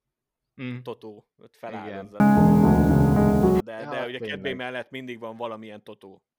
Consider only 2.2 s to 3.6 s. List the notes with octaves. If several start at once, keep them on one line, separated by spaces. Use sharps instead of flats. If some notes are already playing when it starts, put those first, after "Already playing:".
Already playing: C#3 G#3 G#4
E1
D2
C#3
G#3
F#3